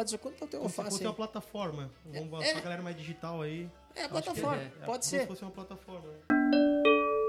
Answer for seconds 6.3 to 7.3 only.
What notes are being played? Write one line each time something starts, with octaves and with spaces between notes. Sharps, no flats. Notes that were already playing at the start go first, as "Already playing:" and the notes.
Already playing: B3 D4
D5
A4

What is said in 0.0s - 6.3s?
e diz quanto é o teu Como alface fosse aí?" uma plataforma. Vamos É. pra galera mais digital aí. É a plataforma, é. pode Como ser. se fosse uma plataforma. né?